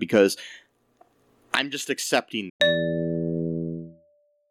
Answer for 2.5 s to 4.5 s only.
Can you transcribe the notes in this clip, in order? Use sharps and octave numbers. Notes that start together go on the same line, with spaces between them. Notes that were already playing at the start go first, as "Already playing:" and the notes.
E2 D5